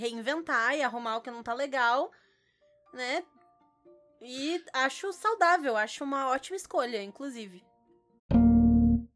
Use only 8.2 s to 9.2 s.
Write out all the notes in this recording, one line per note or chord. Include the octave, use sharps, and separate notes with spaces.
D1 A#3